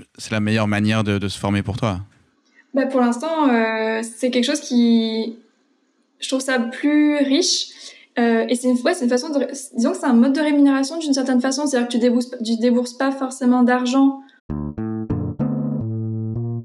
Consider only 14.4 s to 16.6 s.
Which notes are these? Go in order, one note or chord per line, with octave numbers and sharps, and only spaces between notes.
D2
A2
F#2 A#2 D3
D3 A3 B3 C4
A2
A#2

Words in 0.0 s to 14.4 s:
la meilleure manière de, de se former pour toi bah Pour l'instant, euh, c'est quelque chose qui. Je trouve ça plus riche. Euh, et c'est une, ouais, c'est une façon de. Disons que c'est un mode de rémunération d'une certaine façon. C'est-à-dire que tu débourses, tu débourses pas forcément d'argent